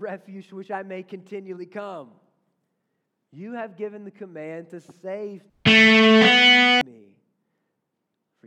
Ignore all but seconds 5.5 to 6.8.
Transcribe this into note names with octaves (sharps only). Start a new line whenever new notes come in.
A3
B3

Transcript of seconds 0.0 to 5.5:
refuge to which I may continually come. You have given the command to save